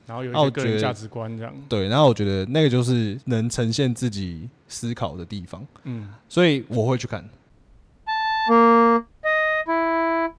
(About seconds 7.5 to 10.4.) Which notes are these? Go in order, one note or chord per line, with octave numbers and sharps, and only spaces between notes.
A5
A#3
D#5
E4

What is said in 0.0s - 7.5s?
然后有一个人价值观这样。对，然后我觉得那个就是能呈现自己思考的地方，嗯，所以我会去看。